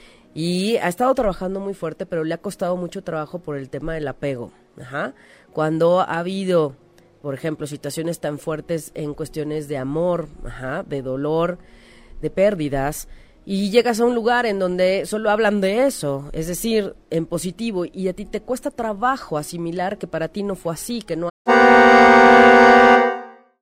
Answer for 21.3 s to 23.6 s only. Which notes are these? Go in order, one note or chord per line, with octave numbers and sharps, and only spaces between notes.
A#3 B3 G4 C5 F#5 A#5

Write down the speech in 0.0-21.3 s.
y ha estado trabajando muy fuerte, pero le ha costado mucho trabajo por el tema del apego. Ajá, cuando ha habido, por ejemplo, situaciones tan fuertes en cuestiones de amor, ajá, de dolor, de pérdidas, y llegas a un lugar en donde solo hablan de eso, es decir, en positivo, y a ti te cuesta trabajo asimilar que para ti no fue así, que no